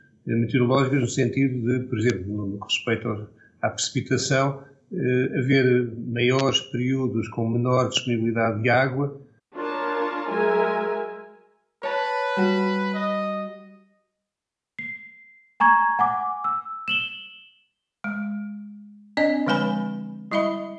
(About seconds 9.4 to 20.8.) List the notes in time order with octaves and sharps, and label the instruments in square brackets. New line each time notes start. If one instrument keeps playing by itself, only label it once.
[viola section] D4 F4 A#4 C#5 A5
F#3 G#3 A#4 E5 G#5
[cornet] B4 [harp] C#5 A5
[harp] G3 F#4
[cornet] D#5
[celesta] C7
G#5 A#5 C#6 G#6
F#5 G#5 D6
E6
E7 F#7 G7
[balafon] G#3
C4 D4 D5 D#5
D3 F3 G#3 B4 G#5 B5
G3 E4 D#5 E5 B5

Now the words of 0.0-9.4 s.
meteorológicas no sentido de, por exemplo, no que respeita à precipitação, eh, haver maiores períodos com menor disponibilidade de água